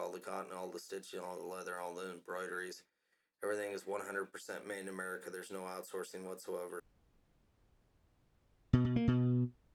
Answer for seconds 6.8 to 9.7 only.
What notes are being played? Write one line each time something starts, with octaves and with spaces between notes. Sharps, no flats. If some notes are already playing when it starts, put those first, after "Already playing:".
B2
B2
A#3
B2